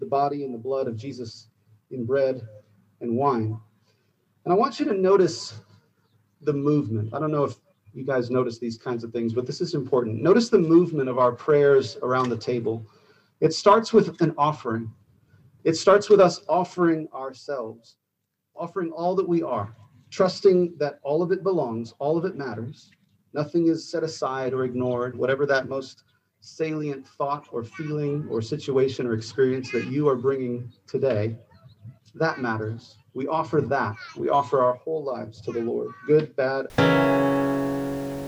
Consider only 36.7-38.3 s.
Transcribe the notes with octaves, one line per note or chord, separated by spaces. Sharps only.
C#3 E3 F#3 C#4 E5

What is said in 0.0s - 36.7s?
the body and the blood of Jesus in bread and wine. And I want you to notice the movement. I don't know if you guys notice these kinds of things, but this is important. Notice the movement of our prayers around the table. It starts with an offering, it starts with us offering ourselves, offering all that we are, trusting that all of it belongs, all of it matters. Nothing is set aside or ignored, whatever that most salient thought or feeling or situation or experience that you are bringing today, that matters. We offer that. We offer our whole lives to the Lord good, bad,